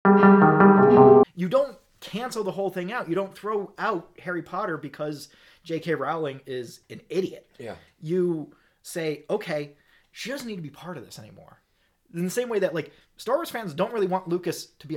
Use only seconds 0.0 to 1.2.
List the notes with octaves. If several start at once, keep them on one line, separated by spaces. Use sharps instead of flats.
G3 G#3
G3
D#3
G3
C3 G#3
B3
C3 G#3
G4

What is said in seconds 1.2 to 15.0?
You don't cancel the whole thing out. You don't throw out Harry Potter because J.K. Rowling is an idiot. Yeah. You say, okay, she doesn't need to be part of this anymore. In the same way that, like, Star Wars fans don't really want Lucas to be